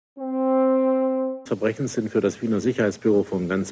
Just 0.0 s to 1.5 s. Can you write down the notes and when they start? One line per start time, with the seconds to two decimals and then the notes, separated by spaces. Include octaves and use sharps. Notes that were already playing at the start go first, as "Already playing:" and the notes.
0.19 C4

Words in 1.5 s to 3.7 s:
Verbrechens sind für das Wiener Sicherheitsbüro von ganz